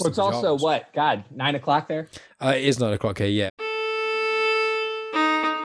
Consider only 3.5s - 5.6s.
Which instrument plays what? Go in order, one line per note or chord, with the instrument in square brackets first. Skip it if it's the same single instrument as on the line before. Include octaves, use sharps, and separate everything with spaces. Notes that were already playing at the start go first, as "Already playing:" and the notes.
[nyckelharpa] A4
D#4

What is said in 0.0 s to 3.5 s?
Well, it's also what God nine o'clock there. Uh, it is nine o'clock here, yeah.